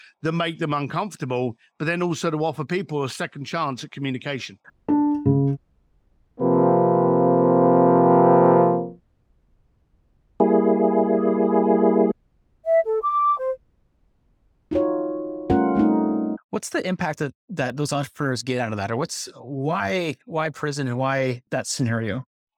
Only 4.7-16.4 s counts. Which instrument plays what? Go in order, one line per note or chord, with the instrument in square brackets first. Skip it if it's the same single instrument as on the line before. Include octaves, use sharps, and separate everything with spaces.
[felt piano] D4
C#3
[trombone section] C3 F3 A#3 C4 B4
[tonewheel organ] G3 A#3 E4 G#4
[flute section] E5
A4
D6
C5
[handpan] D#4 F4 F#4 C#5
G3 A3 C#4 F4 A#4 F#5
G3 A3 C4 D#4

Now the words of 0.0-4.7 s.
that make them uncomfortable, but then also to offer people a second chance at communication.